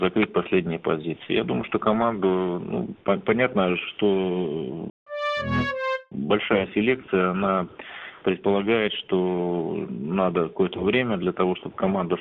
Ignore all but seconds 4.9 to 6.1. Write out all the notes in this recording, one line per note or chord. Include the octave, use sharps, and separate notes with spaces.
D5
E2 B2 G#3 C#5
C5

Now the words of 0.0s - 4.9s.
закрыть последние позиции. Я думаю, что команду, ну, по понятно, что